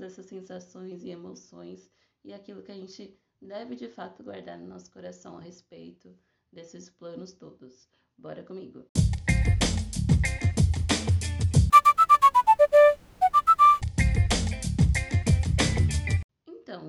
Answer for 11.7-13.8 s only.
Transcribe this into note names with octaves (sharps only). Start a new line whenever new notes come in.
D6
D6
E6
D6
C#6
B5
A5
D5
D5
F#5
D6
E6
D6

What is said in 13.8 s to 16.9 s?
Então,